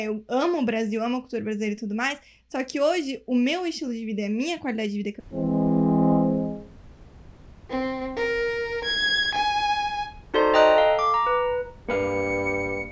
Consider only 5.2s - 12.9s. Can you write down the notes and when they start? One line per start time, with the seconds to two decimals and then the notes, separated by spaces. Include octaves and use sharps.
5.34 E3 G#3 C4
7.70 C4
8.16 A#4
8.84 G#6
9.35 G#5
10.34 D#4 F#4 A4 C5 D5 C6
10.54 D#5 G5 A#5 D#6 F#6
10.76 A4 F5
10.99 D6
11.14 A#5
11.27 B4
11.89 G2 G3 A#3 B4 F5 C#7